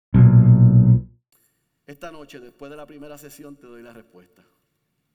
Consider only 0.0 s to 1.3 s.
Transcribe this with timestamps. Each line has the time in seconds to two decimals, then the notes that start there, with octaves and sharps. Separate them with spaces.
0.14 B1 A#2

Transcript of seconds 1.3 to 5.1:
esta noche, después de la primera sesión, te doy la respuesta.